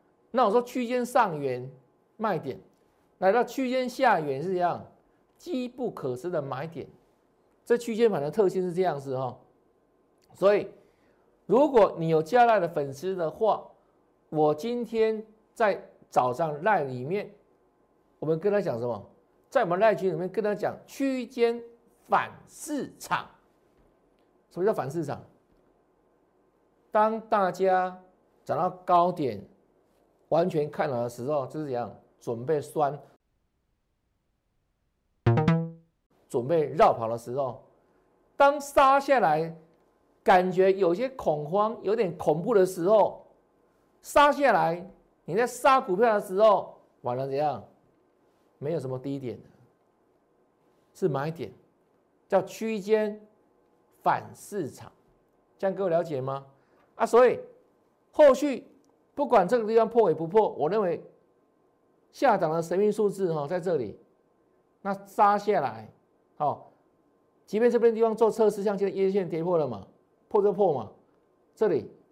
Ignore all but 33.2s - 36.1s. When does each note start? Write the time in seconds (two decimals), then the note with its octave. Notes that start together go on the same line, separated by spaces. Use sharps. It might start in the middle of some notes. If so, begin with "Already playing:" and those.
35.27 A#2
35.37 D#3
35.48 E3